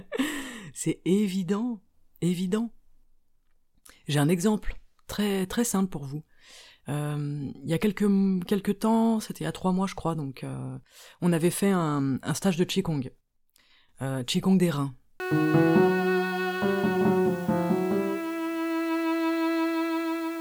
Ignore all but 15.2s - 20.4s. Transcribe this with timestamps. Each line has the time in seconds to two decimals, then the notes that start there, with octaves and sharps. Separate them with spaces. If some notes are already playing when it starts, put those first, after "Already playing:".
Already playing: F#4
15.31 D#3
15.54 E3
15.75 F#3
16.62 G3
16.83 F#3
17.01 G3
17.05 F#3
17.26 F3
17.48 F3 E4
17.70 F#3
17.91 G3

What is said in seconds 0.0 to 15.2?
c'est évident, évident. J'ai un exemple très très simple pour vous. Euh, il y a quelques quelques temps, c'était il y a trois mois je crois, donc euh, on avait fait un, un stage de qigong, euh, qigong des reins.